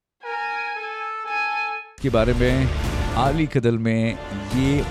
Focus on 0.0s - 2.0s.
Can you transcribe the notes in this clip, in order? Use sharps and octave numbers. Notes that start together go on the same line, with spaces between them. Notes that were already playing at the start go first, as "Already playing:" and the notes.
A#4 G#5
A4
A4 G#5